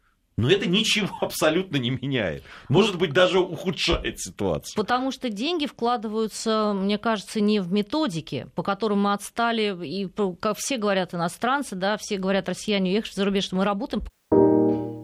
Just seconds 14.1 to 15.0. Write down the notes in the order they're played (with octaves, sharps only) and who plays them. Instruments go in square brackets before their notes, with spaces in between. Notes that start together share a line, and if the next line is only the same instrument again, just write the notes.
[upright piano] A#2 G3 A#3 D#4